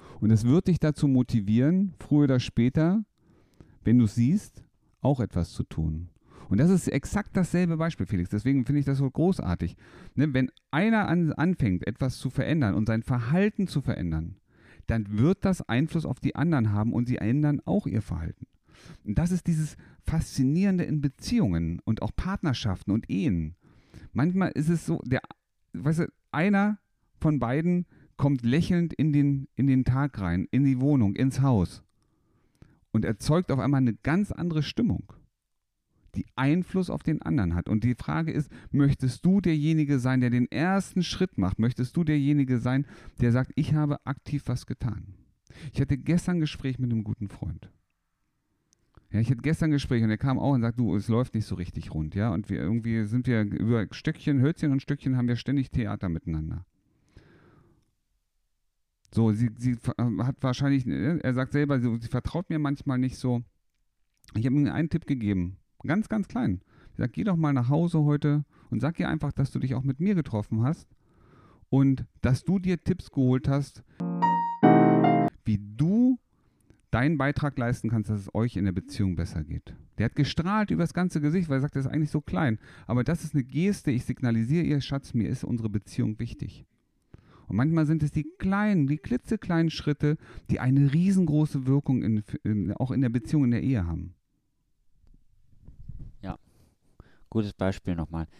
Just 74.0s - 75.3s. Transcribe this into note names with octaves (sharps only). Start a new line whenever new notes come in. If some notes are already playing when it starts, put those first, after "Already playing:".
Already playing: F3 A#3 C#4
A#5
C3 E3 A3 C4 D#4 F#5
F5